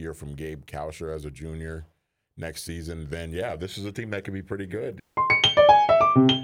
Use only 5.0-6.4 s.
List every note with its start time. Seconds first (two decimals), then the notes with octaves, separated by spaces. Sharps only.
5.17 C6
5.30 C#7
5.44 G7
5.57 D5
5.69 G#5
5.89 E5
6.01 D6
6.15 C3
6.29 G7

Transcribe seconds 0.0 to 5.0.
year from Gabe Kalscheur as a junior next season, then yeah, this is a team that could be pretty good.